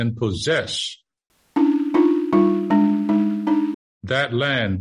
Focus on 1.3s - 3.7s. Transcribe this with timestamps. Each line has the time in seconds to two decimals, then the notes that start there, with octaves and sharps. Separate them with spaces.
1.56 C#4 D4 E4
1.94 D4 D#4 F4
2.33 G3 D#4 F4
2.70 G#3 D4
3.09 G#3 D#4
3.47 D4 D#4